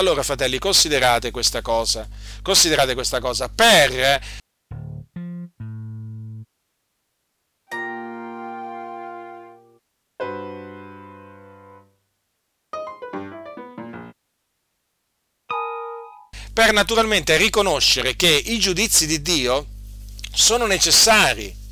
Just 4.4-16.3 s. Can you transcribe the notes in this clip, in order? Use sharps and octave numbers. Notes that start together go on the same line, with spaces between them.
D1
F3
A2
A#2 F4 G4 G5 A#5
G2 F#4 B4 C5
D#5
C6
B4
G2
E4
D5
B3
A#2
A#1
A#4 G#5 A5 B5 D#6